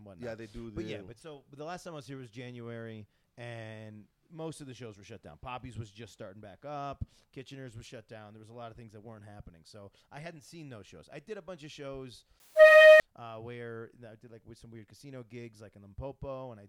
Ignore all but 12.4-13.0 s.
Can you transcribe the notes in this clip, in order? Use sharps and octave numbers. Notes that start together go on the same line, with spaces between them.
D#5